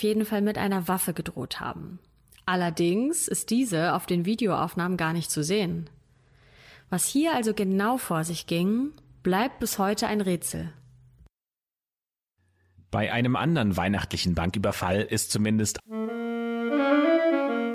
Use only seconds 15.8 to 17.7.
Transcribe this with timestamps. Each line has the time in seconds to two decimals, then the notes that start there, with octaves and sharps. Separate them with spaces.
15.89 A3
16.07 A#3
16.70 D4
16.78 C#4
16.91 D4
17.05 E4
17.18 E4
17.32 C#4
17.49 A#3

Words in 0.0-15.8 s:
jeden Fall mit einer Waffe gedroht haben. Allerdings ist diese auf den Videoaufnahmen gar nicht zu sehen. Was hier also genau vor sich ging, bleibt bis heute ein Rätsel. Bei einem anderen weihnachtlichen Banküberfall ist zumindest